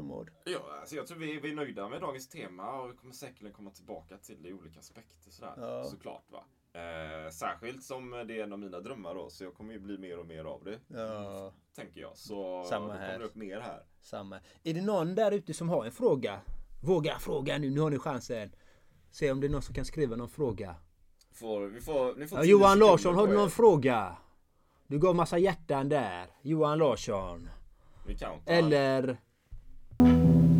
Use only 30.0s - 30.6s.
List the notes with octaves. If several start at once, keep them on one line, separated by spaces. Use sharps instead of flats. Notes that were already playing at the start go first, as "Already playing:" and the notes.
Already playing: E2 B3
C3 E3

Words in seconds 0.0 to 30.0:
nomad. Ja, alltså jag tror vi, vi är nöjda med dagens tema och vi kommer säkerligen komma tillbaka till det i olika aspekter sådär. Ja. Såklart va. Eh, särskilt som det är en av mina drömmar då, så jag kommer ju bli mer och mer av det. Ja, Tänker jag. Så Samma kommer här. det upp mer här. samma. Är det någon där ute som har en fråga? Våga fråga nu, nu har ni chansen. Se om det är någon som kan skriva någon fråga. Får, vi får, ni får Ja, Johan Larsson, har du någon fråga? Du gav massa hjärtan där. Johan Larsson. Vi. Eller